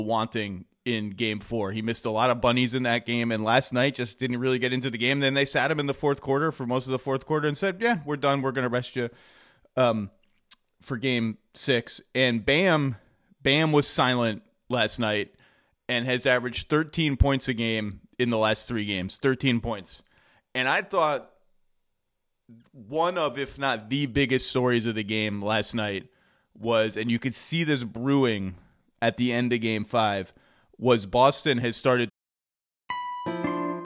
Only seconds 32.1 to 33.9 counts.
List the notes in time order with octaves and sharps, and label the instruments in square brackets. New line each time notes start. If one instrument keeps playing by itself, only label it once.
[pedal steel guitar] B5
[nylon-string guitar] F3 E4
[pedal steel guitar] D4 C6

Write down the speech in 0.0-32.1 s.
wanting in game four. He missed a lot of bunnies in that game, and last night just didn't really get into the game. Then they sat him in the fourth quarter for most of the fourth quarter and said, Yeah, we're done. We're going to rest you um, for game six. And Bam, Bam was silent last night and has averaged 13 points a game in the last three games, 13 points. And I thought one of, if not the biggest stories of the game last night was, and you could see this brewing at the end of game five, was Boston has started